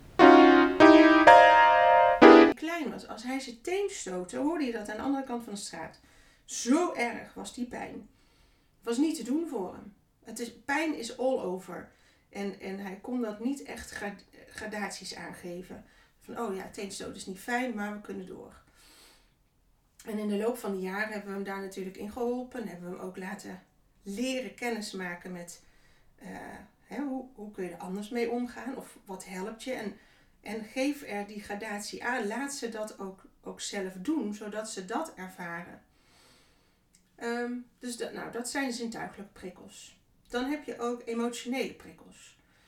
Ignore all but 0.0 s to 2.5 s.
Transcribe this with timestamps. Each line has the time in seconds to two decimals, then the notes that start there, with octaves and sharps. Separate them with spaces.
0.19 C#4 D#4 F4 F#4
0.80 D#4 E4 G4
1.27 C5 D5 D#5 F5 A#5 G#6
2.22 B3 D4 E4 G4 G#4 A#4